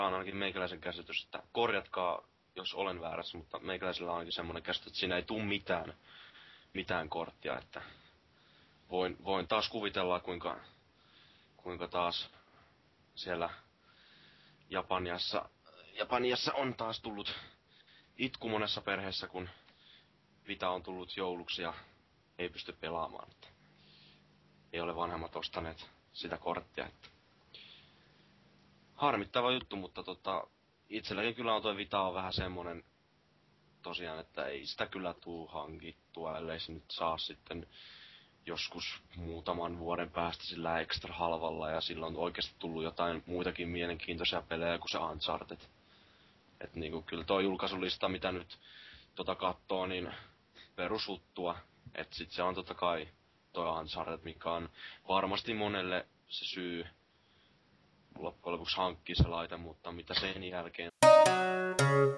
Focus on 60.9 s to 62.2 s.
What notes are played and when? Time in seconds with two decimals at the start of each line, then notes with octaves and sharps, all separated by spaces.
61.03 D#4
61.26 F#3
61.79 C#3